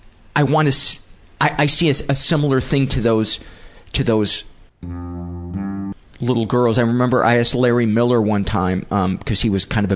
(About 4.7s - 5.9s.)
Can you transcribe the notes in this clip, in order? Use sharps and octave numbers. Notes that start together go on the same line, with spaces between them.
F2
G2